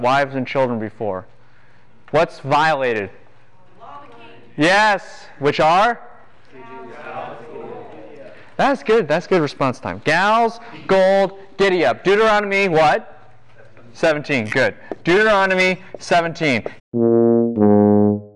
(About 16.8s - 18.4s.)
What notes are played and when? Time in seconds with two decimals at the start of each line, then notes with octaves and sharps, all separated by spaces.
16.95 A#2
17.57 G#2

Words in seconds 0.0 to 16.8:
wives and children before? What's violated? Yes, which are? That's good. That's good response time. Gals, gold, giddy up. Deuteronomy what? 17. Good. Deuteronomy 17.